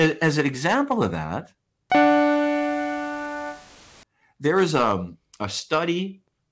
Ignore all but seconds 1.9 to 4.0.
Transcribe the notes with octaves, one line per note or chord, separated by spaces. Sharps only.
D4 F#5